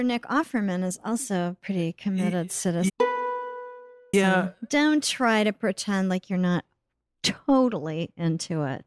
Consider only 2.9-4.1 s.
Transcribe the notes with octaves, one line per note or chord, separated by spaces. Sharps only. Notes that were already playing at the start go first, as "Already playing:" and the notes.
B4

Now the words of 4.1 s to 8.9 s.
yeah. Don't try to pretend like you're not totally into it.